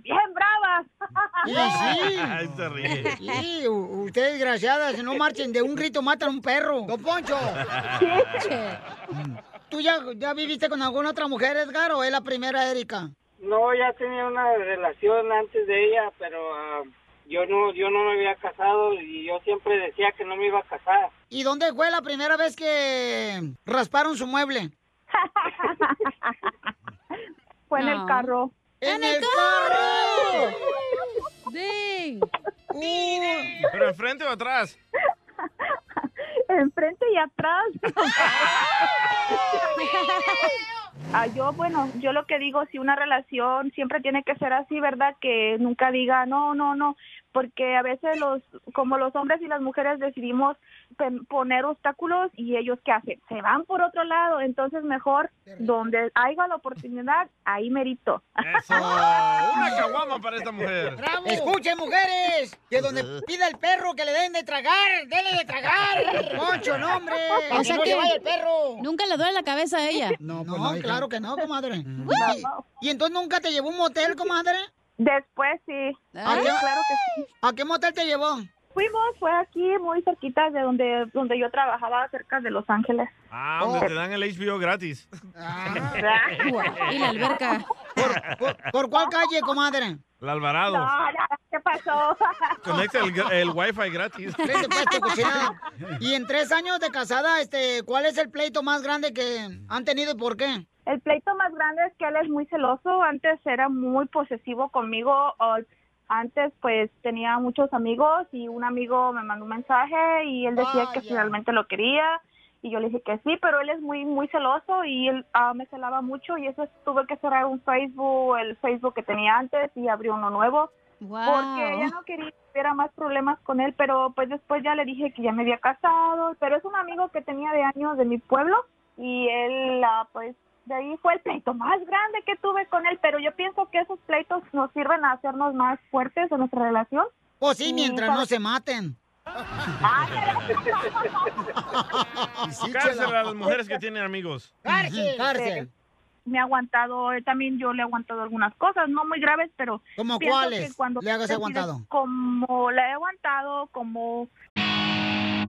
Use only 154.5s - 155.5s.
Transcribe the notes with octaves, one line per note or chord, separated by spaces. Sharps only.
G#2 F#4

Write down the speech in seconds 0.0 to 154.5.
bien bravas. Sí, sí. Sí, u- ustedes desgraciadas, no marchen de un grito, matan a un perro. ¡Don Poncho! ¿Tú ya, ya viviste con alguna otra mujer, Edgar, o es la primera, Erika? No, ya tenía una relación antes de ella, pero ah, yo no yo no me había casado y yo siempre decía que no me iba a casar. ¿Y dónde fue la primera vez que rasparon su mueble? Fue en el carro. ¡En el carro! ¿Pero enfrente o atrás? Enfrente y atrás. Ah, yo, bueno, yo lo que digo, si una relación siempre tiene que ser así, ¿verdad? Que nunca diga, no, no, no, porque a veces los, como los hombres y las mujeres decidimos poner obstáculos y ellos qué hacen, se van por otro lado, entonces mejor donde haya la oportunidad, ahí merito. Eso. Una caguama para esta mujer. Escuchen, mujeres, que donde pida el perro que le den de tragar, denle de tragar. Poncho, no, hombre. O que sea no que vaya el perro. Nunca le duele la cabeza a ella. No, no claro que no, comadre. ¿Y, y entonces nunca te llevó un motel, comadre? Después sí. ¿A qué, claro que sí. ¿A qué motel te llevó? Fuimos, fue aquí muy cerquita de donde, donde yo trabajaba, cerca de Los Ángeles. Ah, donde te dan el HBO gratis. Y la alberca. ¿Por, por cuál calle, comadre? El Alvarado. No, no, ¿qué pasó? Conecta el, el wifi gratis. Vete, pues. Y en tres años de casada, este, ¿cuál es el pleito más grande que han tenido y por qué? El pleito más grande es que él es muy celoso. Antes era muy posesivo conmigo. o antes, pues, tenía muchos amigos y un amigo me mandó un mensaje y él decía que si realmente lo quería. Y yo le dije que sí, pero él es muy, muy celoso y él ah, me celaba mucho y eso tuve que cerrar un Facebook, el Facebook que tenía antes y abrió uno nuevo. Porque ella no quería que hubiera más problemas con él, pero pues después ya le dije que ya me había casado, pero es un amigo que tenía de años de mi pueblo y él, ah, pues de ahí fue el pleito más grande que tuve con él, pero yo pienso que esos pleitos nos sirven a hacernos más fuertes en nuestra relación. Pues sí, Y, mientras no se maten. Cárcel a las mujeres que tienen amigos. Cárcel, cárcel. Me ha aguantado, él también yo le he aguantado algunas cosas, no muy graves, pero... ¿Cómo pienso cuáles que cuando le hagas decides aguantado? Como le he aguantado, como